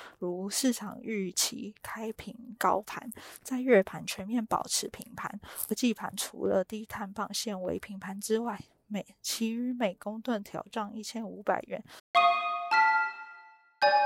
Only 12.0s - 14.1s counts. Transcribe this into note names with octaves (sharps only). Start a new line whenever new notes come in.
F5 C#6 D#6 D#7
A5 F6 B6
D5 G#5 G6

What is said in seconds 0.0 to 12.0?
如市场预期开平高盘，在月盘全面保持平盘，而季盘除了低碳棒线为平盘之外，每其余每公吨调涨一千五百元，